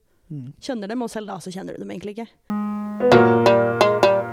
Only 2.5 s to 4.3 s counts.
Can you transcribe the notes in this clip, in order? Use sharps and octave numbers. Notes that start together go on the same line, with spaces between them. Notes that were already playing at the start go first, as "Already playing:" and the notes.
Already playing: G#3
B3
A#2 F#3 A#3
G3
G#3
G3